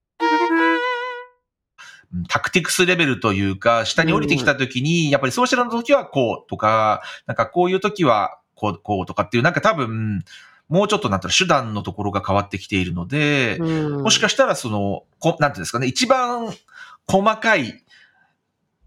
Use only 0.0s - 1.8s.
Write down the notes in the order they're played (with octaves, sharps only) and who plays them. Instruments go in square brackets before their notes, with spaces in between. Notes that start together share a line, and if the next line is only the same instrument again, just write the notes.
[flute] E4 [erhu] A#4
[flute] D#4
F4
E4
[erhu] B4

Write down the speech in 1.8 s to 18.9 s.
うんタクティクスレベルというか、下に降りてきた時に、やっぱりソーシャルの時はこうとか、なんかこういう時はこう、こうとかっていう、なんか多分、もうちょっとなんていうの手段のところが変わってきているので、うん。もしかしたらその、こなんていうんですかね、一番細かい